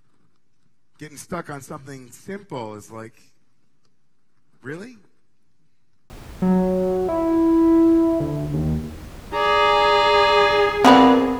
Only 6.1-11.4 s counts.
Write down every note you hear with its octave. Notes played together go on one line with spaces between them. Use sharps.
F#3
E4
D2
D#2
G#4 D5 A#5
F3 B3 C4 A#4 B4 D5